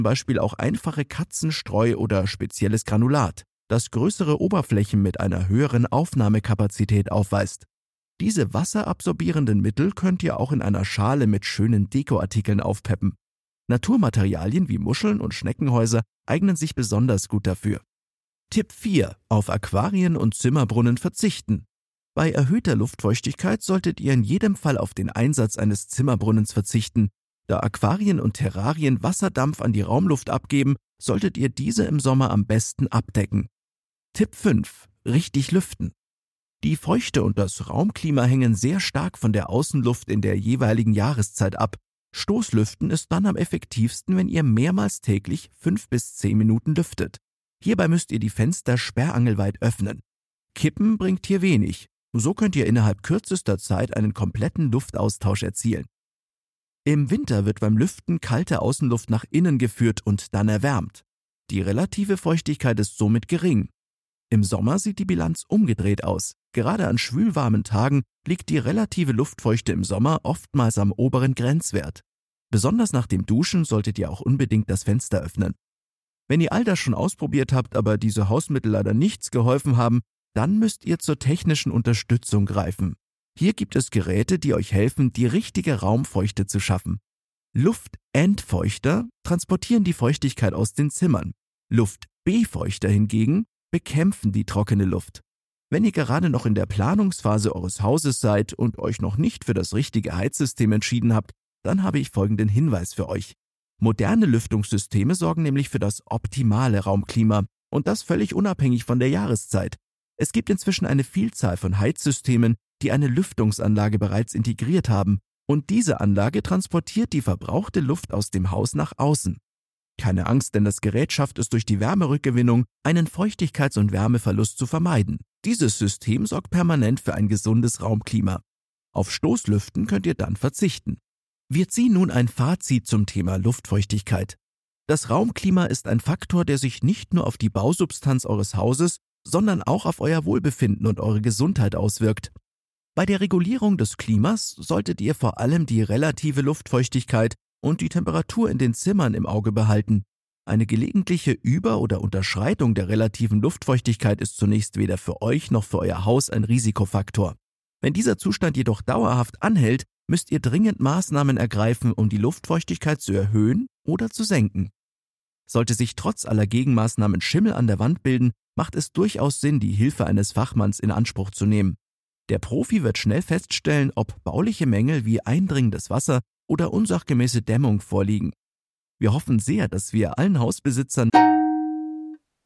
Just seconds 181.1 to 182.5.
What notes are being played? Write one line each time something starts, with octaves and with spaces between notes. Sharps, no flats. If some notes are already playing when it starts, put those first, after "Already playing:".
D#4 F#5 A#5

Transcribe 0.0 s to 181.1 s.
Beispiel auch einfache Katzenstreu oder spezielles Granulat das größere Oberflächen mit einer höheren Aufnahmekapazität aufweist. Diese wasserabsorbierenden Mittel könnt ihr auch in einer Schale mit schönen Dekoartikeln aufpeppen. Naturmaterialien wie Muscheln und Schneckenhäuser eignen sich besonders gut dafür. Tipp 4. Auf Aquarien und Zimmerbrunnen verzichten. Bei erhöhter Luftfeuchtigkeit solltet ihr in jedem Fall auf den Einsatz eines Zimmerbrunnens verzichten. Da Aquarien und Terrarien Wasserdampf an die Raumluft abgeben, solltet ihr diese im Sommer am besten abdecken. Tipp 5. Richtig lüften. Die Feuchte und das Raumklima hängen sehr stark von der Außenluft in der jeweiligen Jahreszeit ab. Stoßlüften ist dann am effektivsten, wenn ihr mehrmals täglich fünf bis zehn Minuten lüftet. Hierbei müsst ihr die Fenster sperrangelweit öffnen. Kippen bringt hier wenig. So könnt ihr innerhalb kürzester Zeit einen kompletten Luftaustausch erzielen. Im Winter wird beim Lüften kalte Außenluft nach innen geführt und dann erwärmt. Die relative Feuchtigkeit ist somit gering. Im Sommer sieht die Bilanz umgedreht aus. Gerade an schwülwarmen Tagen liegt die relative Luftfeuchte im Sommer oftmals am oberen Grenzwert. Besonders nach dem Duschen solltet ihr auch unbedingt das Fenster öffnen. Wenn ihr all das schon ausprobiert habt, aber diese Hausmittel leider nichts geholfen haben, dann müsst ihr zur technischen Unterstützung greifen. Hier gibt es Geräte, die euch helfen, die richtige Raumfeuchte zu schaffen. Luftentfeuchter transportieren die Feuchtigkeit aus den Zimmern. Luftbefeuchter hingegen bekämpfen die trockene Luft. Wenn ihr gerade noch in der Planungsphase eures Hauses seid und euch noch nicht für das richtige Heizsystem entschieden habt, dann habe ich folgenden Hinweis für euch. Moderne Lüftungssysteme sorgen nämlich für das optimale Raumklima und das völlig unabhängig von der Jahreszeit. Es gibt inzwischen eine Vielzahl von Heizsystemen, die eine Lüftungsanlage bereits integriert haben, und diese Anlage transportiert die verbrauchte Luft aus dem Haus nach außen. Keine Angst, denn das Gerät schafft es durch die Wärmerückgewinnung, einen Feuchtigkeits- und Wärmeverlust zu vermeiden. Dieses System sorgt permanent für ein gesundes Raumklima. Auf Stoßlüften könnt ihr dann verzichten. Wir ziehen nun ein Fazit zum Thema Luftfeuchtigkeit. Das Raumklima ist ein Faktor, der sich nicht nur auf die Bausubstanz eures Hauses, sondern auch auf euer Wohlbefinden und eure Gesundheit auswirkt. Bei der Regulierung des Klimas solltet ihr vor allem die relative Luftfeuchtigkeit und die Temperatur in den Zimmern im Auge behalten. Eine gelegentliche Über- oder Unterschreitung der relativen Luftfeuchtigkeit ist zunächst weder für euch noch für euer Haus ein Risikofaktor. Wenn dieser Zustand jedoch dauerhaft anhält, müsst ihr dringend Maßnahmen ergreifen, um die Luftfeuchtigkeit zu erhöhen oder zu senken. Sollte sich trotz aller Gegenmaßnahmen Schimmel an der Wand bilden, macht es durchaus Sinn, die Hilfe eines Fachmanns in Anspruch zu nehmen. Der Profi wird schnell feststellen, ob bauliche Mängel wie eindringendes Wasser oder unsachgemäße Dämmung vorliegen. Wir hoffen sehr, dass wir allen Hausbesitzern